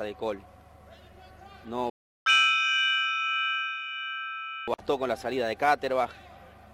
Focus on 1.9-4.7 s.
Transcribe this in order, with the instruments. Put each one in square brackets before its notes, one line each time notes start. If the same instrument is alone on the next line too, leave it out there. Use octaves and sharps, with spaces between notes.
[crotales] E6 G6 D7 D#7 F#7